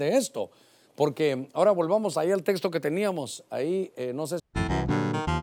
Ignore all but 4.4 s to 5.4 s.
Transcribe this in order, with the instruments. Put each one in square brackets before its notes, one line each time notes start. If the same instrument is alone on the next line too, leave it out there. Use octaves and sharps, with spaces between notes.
[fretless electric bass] G#1 F2 [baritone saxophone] A2
[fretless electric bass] C2 E3 [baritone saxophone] F#2
[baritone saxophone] G2 [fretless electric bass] A#2 D3 F#3
[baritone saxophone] D#3
[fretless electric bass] D#2 [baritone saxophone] F3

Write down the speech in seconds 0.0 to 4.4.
de esto, porque ahora volvamos ahí al texto que teníamos, ahí, eh, no sé